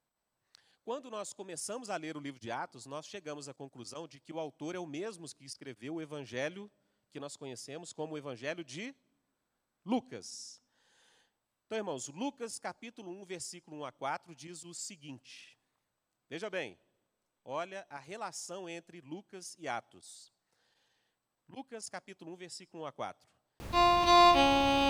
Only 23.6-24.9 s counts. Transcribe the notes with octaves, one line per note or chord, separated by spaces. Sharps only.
F4
F4
C#4